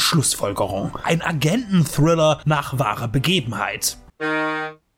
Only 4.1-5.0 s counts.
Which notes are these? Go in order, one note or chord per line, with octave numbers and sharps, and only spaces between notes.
D#3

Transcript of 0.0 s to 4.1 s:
Schlussfolgerung. Ein Agenten-Thriller nach wahrer Begebenheit.